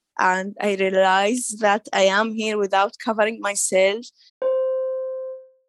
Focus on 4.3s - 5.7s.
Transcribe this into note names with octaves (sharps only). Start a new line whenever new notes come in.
C5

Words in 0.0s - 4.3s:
and I realize that I am here without covering myself